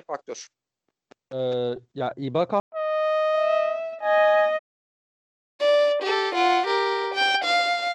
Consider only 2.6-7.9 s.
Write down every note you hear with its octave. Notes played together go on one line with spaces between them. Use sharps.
D#5
E5
D#5 G#5
D5
G4 A4
F4 F#5
G4 A#4
G5
F5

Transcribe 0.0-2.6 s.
faktör. Ee, ya Ibaka